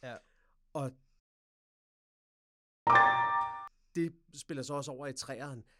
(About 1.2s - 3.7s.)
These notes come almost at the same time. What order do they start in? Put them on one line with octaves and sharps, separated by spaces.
A#5 D6 G5 A6